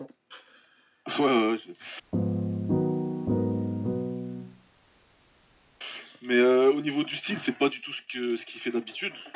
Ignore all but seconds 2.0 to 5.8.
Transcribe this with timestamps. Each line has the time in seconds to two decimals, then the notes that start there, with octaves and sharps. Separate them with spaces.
2.13 G#2 F3 B3
2.69 D#3 F#3 B3 D#4 F#4
3.27 G#2 F#3 B3 D#4 A#4
3.84 B2 F#3 B3